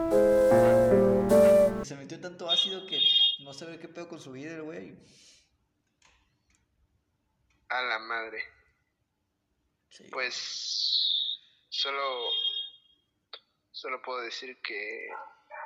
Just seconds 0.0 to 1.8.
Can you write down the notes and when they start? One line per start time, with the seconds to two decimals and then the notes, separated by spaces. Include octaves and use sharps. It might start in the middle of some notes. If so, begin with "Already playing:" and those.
Already playing: E4
0.11 G#3 C5
0.51 A#2
0.91 G3
1.30 A3 D5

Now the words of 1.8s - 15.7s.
se metió tanto ácido que no sabe qué pedo con su vida, el güey. A la madre. Sí. Pues solo solo puedo decir que